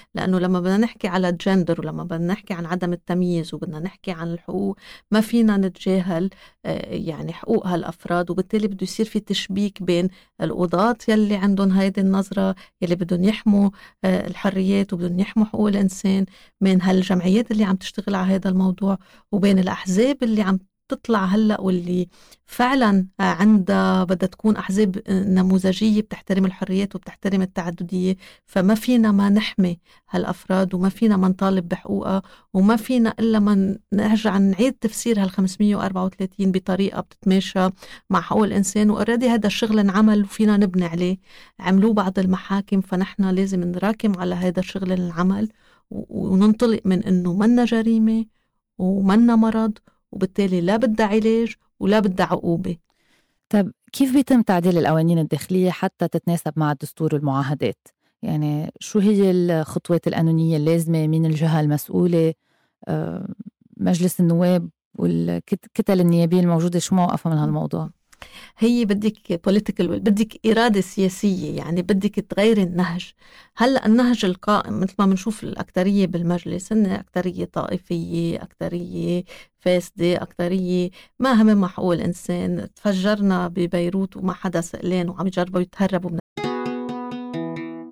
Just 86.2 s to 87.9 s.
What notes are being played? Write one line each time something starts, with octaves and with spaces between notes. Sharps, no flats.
G#4
B3 F#4
B3
B3
B3
E3
E3